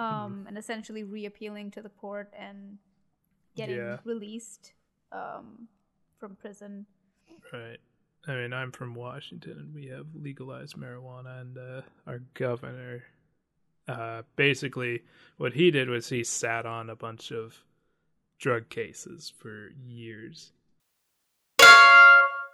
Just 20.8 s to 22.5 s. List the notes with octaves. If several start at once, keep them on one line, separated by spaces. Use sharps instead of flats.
C#5 F5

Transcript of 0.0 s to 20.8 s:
um, and essentially reappealing to the court and getting Yeah. released um, from prison. Right. I mean, I'm from Washington, and we have legalized marijuana, and uh, our governor, uh, basically, what he did was he sat on a bunch of drug cases for years